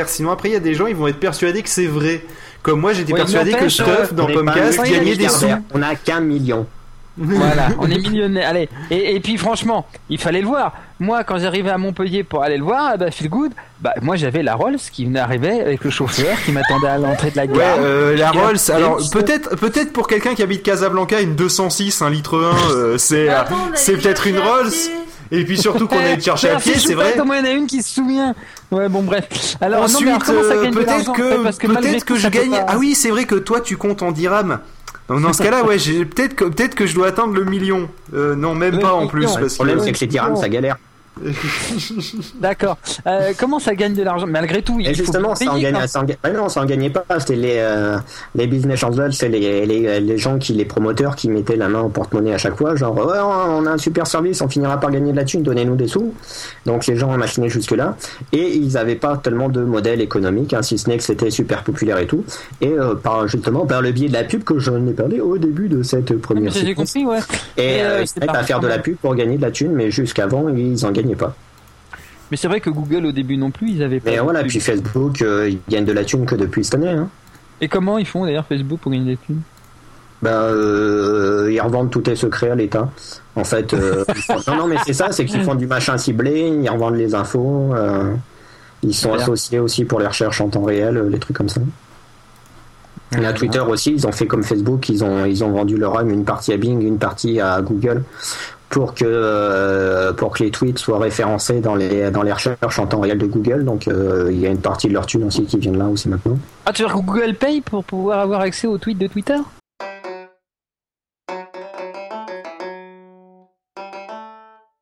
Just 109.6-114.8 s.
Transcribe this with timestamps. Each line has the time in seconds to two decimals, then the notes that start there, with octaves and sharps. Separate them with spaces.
109.80 G3 G4
110.04 F#3 F#4
111.29 F#3 F#4
111.54 F#3
111.61 G3
111.74 G3
111.78 F#3
111.94 G3
112.11 A3
112.28 F#3
112.45 E3
112.60 F#3
113.77 G3
113.93 G3
114.09 A3